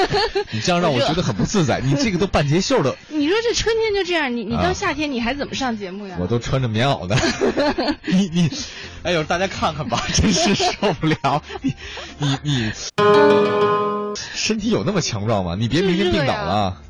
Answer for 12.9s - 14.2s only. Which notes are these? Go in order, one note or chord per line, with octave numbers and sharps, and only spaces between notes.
G#3
D4
B3
G#3
G#3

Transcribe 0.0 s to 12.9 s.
你这样让我觉得很不自在。你这个都半截袖的。你说这春天就这样，你你到夏天你还怎么上节目呀？我都穿着棉袄的。你你，哎呦，大家看看吧， 真是受不了。你你你，